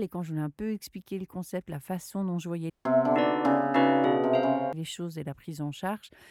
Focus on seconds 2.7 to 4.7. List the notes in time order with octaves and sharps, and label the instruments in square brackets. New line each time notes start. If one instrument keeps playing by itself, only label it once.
[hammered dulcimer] C3 [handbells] B3
[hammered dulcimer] D3
[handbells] D#4 F#4 B4 D5
[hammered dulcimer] C#3 [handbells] B3
[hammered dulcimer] C#3 [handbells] D#4 F#4 B4 D5
[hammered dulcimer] B2 [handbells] G#4
[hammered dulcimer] C3
[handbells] C5 F5
[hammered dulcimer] C#3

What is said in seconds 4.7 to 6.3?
les choses et la prise en charge,